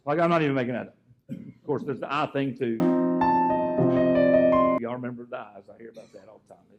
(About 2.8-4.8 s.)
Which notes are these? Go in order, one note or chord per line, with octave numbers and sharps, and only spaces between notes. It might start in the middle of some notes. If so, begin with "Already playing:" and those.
Already playing: F3 C4 D#4
A5
D#5
C3 F3 C4 D#5
D#5
D5
D#5
C6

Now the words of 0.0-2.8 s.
Like I'm not even making that up. Of course, there's the eye thing too.